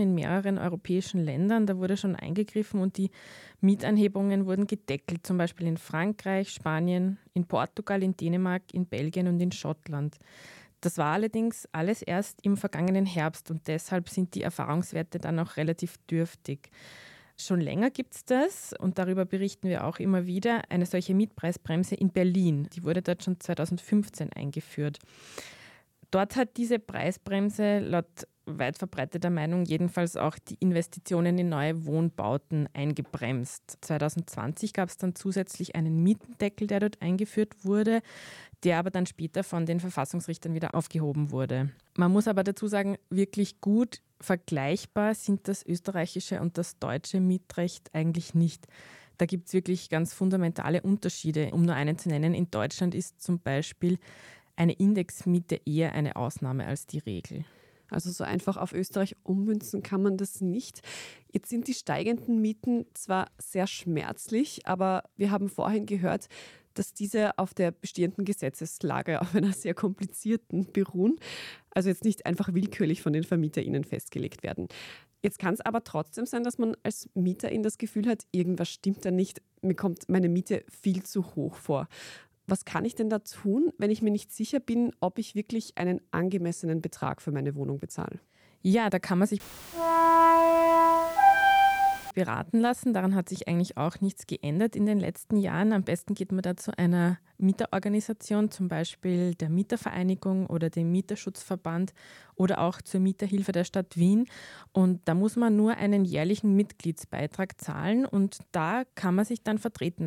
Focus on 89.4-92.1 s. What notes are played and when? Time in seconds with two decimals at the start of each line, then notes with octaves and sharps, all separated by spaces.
89.75 E4
91.18 G5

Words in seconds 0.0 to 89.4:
in mehreren europäischen Ländern. Da wurde schon eingegriffen und die Mietanhebungen wurden gedeckelt, zum Beispiel in Frankreich, Spanien, in Portugal, in Dänemark, in Belgien und in Schottland. Das war allerdings alles erst im vergangenen Herbst und deshalb sind die Erfahrungswerte dann auch relativ dürftig. Schon länger gibt es das und darüber berichten wir auch immer wieder, eine solche Mietpreisbremse in Berlin. Die wurde dort schon 2015 eingeführt. Dort hat diese Preisbremse laut weit verbreiteter Meinung jedenfalls auch die Investitionen in neue Wohnbauten eingebremst. 2020 gab es dann zusätzlich einen Mietendeckel, der dort eingeführt wurde, der aber dann später von den Verfassungsrichtern wieder aufgehoben wurde. Man muss aber dazu sagen, wirklich gut vergleichbar sind das österreichische und das deutsche Mietrecht eigentlich nicht. Da gibt es wirklich ganz fundamentale Unterschiede. Um nur einen zu nennen, in Deutschland ist zum Beispiel eine Indexmiete eher eine Ausnahme als die Regel. Also so einfach auf Österreich ummünzen kann man das nicht. Jetzt sind die steigenden Mieten zwar sehr schmerzlich, aber wir haben vorhin gehört, dass diese auf der bestehenden Gesetzeslage, auf einer sehr komplizierten beruhen, also jetzt nicht einfach willkürlich von den VermieterInnen festgelegt werden. Jetzt kann es aber trotzdem sein, dass man als Mieterin das Gefühl hat, irgendwas stimmt da nicht, mir kommt meine Miete viel zu hoch vor. Was kann ich denn da tun, wenn ich mir nicht sicher bin, ob ich wirklich einen angemessenen Betrag für meine Wohnung bezahle? Ja, da kann man sich